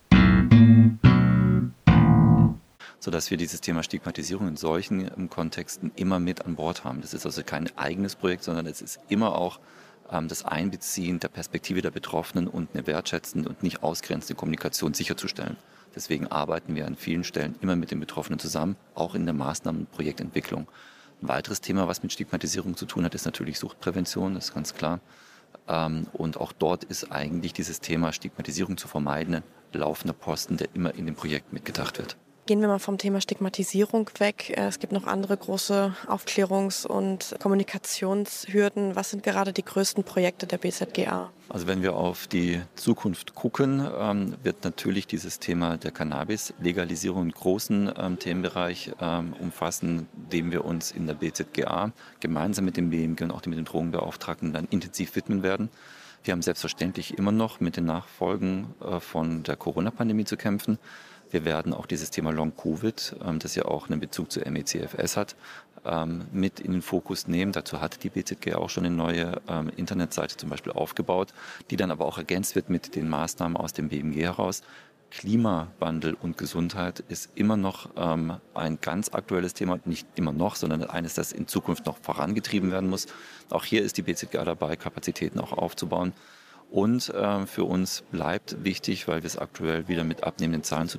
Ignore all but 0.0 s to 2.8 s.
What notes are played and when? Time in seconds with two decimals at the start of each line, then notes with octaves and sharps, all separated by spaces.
0.11 B1 E2 A2
0.51 A2 A#3
1.04 D2 B2 F#3
1.87 D#1 A1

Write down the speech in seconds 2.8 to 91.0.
so dass wir dieses Thema Stigmatisierung in solchen ähm, Kontexten immer mit an Bord haben. Das ist also kein eigenes Projekt, sondern es ist immer auch ähm, das Einbeziehen der Perspektive der Betroffenen und eine wertschätzende und nicht ausgrenzende Kommunikation sicherzustellen. Deswegen arbeiten wir an vielen Stellen immer mit den Betroffenen zusammen, auch in der Maßnahmen- und Projektentwicklung. Ein weiteres Thema, was mit Stigmatisierung zu tun hat, ist natürlich Suchtprävention, das ist ganz klar. Ähm, und auch dort ist eigentlich dieses Thema Stigmatisierung zu vermeiden ein laufender Posten, der immer in dem Projekt mitgedacht wird. Gehen wir mal vom Thema Stigmatisierung weg. Äh, es gibt noch andere große Aufklärungs- und Kommunikationshürden. Was sind gerade die größten Projekte der BZGA? Also wenn wir auf die Zukunft gucken, ähm, wird natürlich dieses Thema der Cannabis-Legalisierung einen großen ähm, Themenbereich umfassen, dem wir uns in der BZGA gemeinsam mit dem BMG und auch mit den Drogenbeauftragten dann intensiv widmen werden. Wir haben selbstverständlich immer noch mit den Nachfolgen äh, von der Corona-Pandemie zu kämpfen. Wir werden auch dieses Thema Long-Covid, ähm, das ja auch einen Bezug zur MECFS hat, ähm, mit in den Fokus nehmen. Dazu hat die BZG auch schon eine neue ähm, Internetseite zum Beispiel aufgebaut, die dann aber auch ergänzt wird mit den Maßnahmen aus dem BMG heraus. Klimawandel und Gesundheit ist immer noch ähm, ein ganz aktuelles Thema, nicht immer noch, sondern eines, das in Zukunft noch vorangetrieben werden muss. Auch hier ist die BZGA dabei, Kapazitäten auch aufzubauen. Und äh, für uns bleibt wichtig, weil wir es aktuell wieder mit abnehmenden Zahlen zu